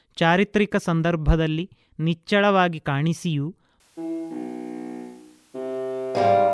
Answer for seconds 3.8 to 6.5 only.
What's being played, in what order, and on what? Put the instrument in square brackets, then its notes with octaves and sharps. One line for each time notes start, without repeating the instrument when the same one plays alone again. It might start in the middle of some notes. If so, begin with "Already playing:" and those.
[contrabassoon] E3
B1
C3
[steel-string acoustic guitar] G#2 G3 G#3 [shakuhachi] F5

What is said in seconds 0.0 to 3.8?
ಚಾರಿತ್ರಿಕ ಸಂದರ್ಭದಲ್ಲಿ ನಿಚ್ಚಳವಾಗಿ ಕಾಣಿಸಿಯೂ,